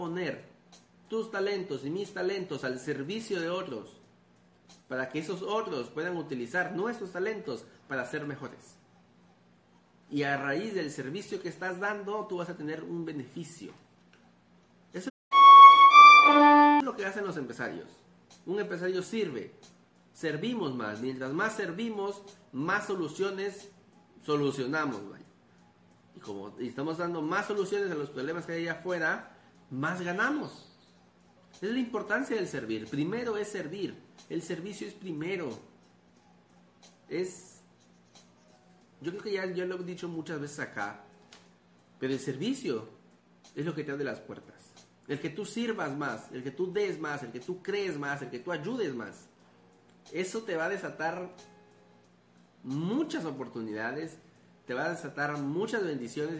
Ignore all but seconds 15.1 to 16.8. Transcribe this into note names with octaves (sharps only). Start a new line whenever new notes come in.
C#6
D6
D4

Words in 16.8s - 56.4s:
es lo que hacen los empresarios. Un empresario sirve, servimos más. Mientras más servimos, más soluciones solucionamos. Y como estamos dando más soluciones a los problemas que hay allá afuera, más ganamos. Es la importancia del servir. Primero es servir. El servicio es primero es... Yo creo que ya lo he dicho muchas veces acá, pero el servicio es lo que te abre las puertas. El que tú sirvas más, el que tú des más, el que tú crees más, el que tú ayudes más. Eso te va a desatar muchas oportunidades, te va a desatar muchas bendiciones